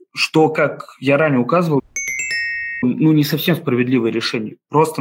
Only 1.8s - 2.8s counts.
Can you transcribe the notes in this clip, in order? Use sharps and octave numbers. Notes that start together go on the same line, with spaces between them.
C#7
C7
E7
A#6